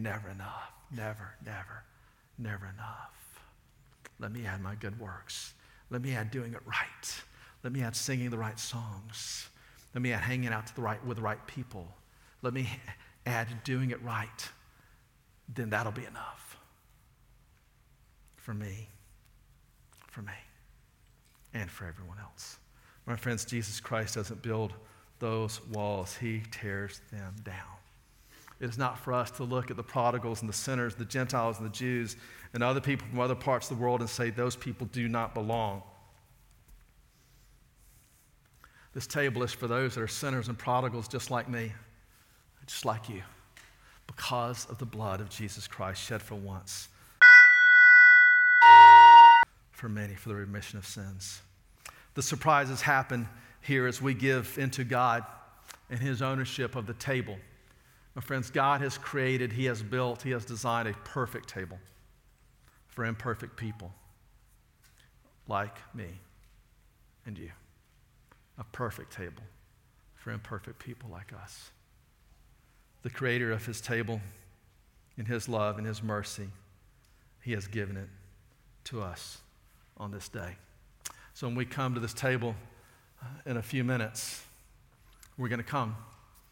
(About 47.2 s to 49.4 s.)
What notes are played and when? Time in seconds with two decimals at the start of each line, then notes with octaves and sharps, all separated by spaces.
47.22 F#6 B6
48.62 A#5